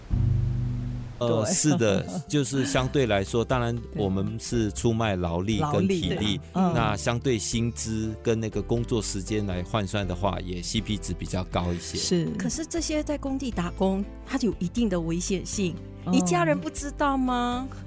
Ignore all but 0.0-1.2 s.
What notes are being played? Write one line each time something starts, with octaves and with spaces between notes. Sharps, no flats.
G1 B2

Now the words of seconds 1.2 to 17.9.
呃， 是的，就是相对来说，当然我们是出卖劳力跟体力，那相对薪资跟那个工作时间来换算的话，也 CP 值比较高一些。是，可是这些在工地打工，它有一定的危险性。你家人不知道吗？